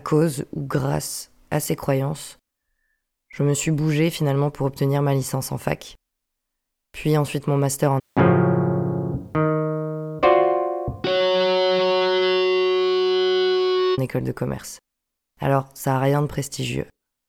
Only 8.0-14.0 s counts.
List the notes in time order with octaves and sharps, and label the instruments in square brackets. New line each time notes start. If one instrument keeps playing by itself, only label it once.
[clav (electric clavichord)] F#2 A2 C#3 F3
D#3
F4 F#4 C5 D5
[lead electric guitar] F#4 C#5